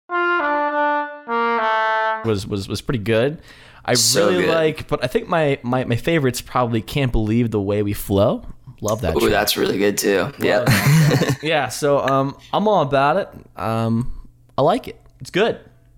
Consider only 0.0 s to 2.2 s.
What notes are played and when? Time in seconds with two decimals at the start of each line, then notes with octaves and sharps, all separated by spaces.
0.11 F4
0.40 D4
0.70 D4
1.29 A#3
1.58 A3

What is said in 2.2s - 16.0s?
was, was was pretty good. I So really good. like, but I think my, my my favorites probably can't believe the way we flow. Love that. Ooh, track. that's really good too. Yeah. yeah. So um, I'm all about it. Um, I like it. It's good.